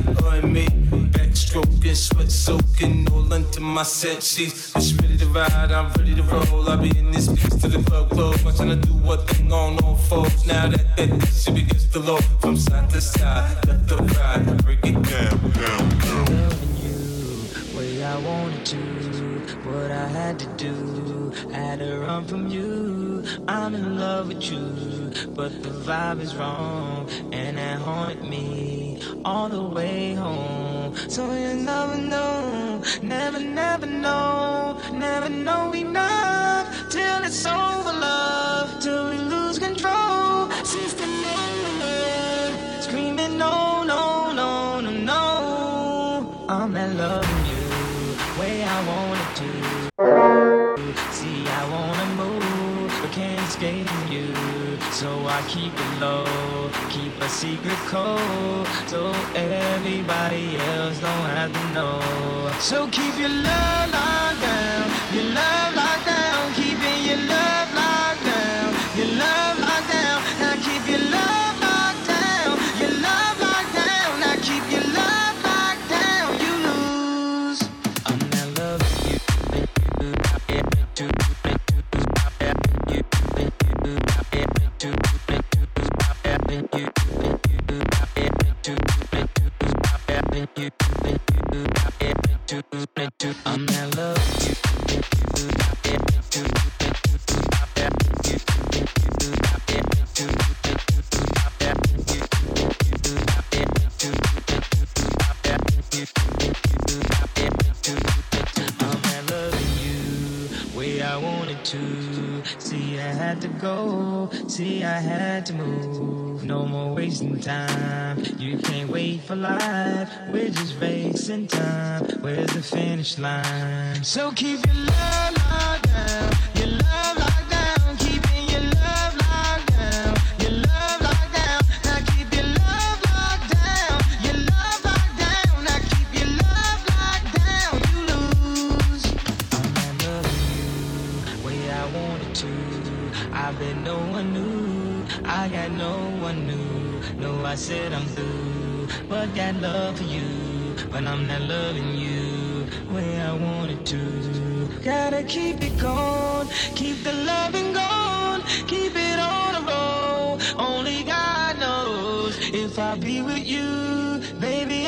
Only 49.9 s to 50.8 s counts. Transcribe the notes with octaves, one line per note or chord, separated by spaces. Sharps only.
G3
B2
D3
A#3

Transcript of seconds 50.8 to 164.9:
See, I wanna move, but can't escape from you. So I keep it low, keep a secret code, so everybody else don't have to know. So keep your love locked down, your love locked down, keeping your love locked down, your love locked down. Now keep your love locked down, I'm not loving I'm you way I wanted to. See, I had to go. See, I had to move. No more wasting time. You can't wait for life. We're just racing time. Where's the finish line? So keep your love locked down. Your love I said I'm through, but got love for you. but I'm not loving you way I wanted to. Gotta keep it going, keep the loving going, keep it on the road. Only God knows if I be with you, baby.